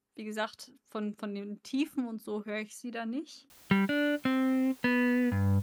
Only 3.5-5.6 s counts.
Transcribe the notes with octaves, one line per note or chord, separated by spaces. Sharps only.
G3
D4
C4
B3
G2